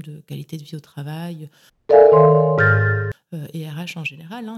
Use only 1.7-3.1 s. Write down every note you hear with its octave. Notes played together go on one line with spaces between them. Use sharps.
A4 A#4 D5 E5 F5 G#5
D#3 C#5 C6
G#2 F6 G6 A6 A#6